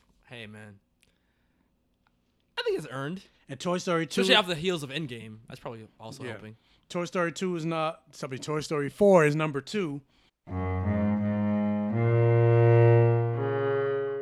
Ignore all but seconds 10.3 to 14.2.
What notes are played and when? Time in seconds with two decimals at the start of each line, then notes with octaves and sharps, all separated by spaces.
10.46 F#2
10.83 G#2
11.19 G#2
11.91 A#2
13.34 C#3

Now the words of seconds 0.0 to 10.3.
hey man. I think it's earned. And Toy Story 2 Especially off the heels of Endgame. That's probably also Yeah. helping. Toy Story 2 is not something. Toy Story 4 is number two,